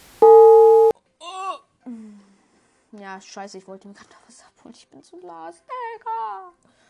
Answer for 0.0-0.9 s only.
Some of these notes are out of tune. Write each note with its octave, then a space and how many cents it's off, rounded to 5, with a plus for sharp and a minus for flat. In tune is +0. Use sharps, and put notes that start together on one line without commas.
A4 +35 G#5 +15